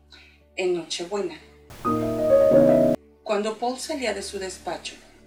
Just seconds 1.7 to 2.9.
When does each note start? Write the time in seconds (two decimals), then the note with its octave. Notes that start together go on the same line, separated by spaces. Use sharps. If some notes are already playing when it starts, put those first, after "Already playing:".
1.85 A#2 A#3 D#4 D#6
2.02 E5
2.18 D#5
2.30 C#5
2.40 D#5
2.51 C#3 E3 B3 D#4 C#5
2.60 D#5
2.69 E5
2.77 D#5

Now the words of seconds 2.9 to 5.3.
cuando Paul salía de su despacho,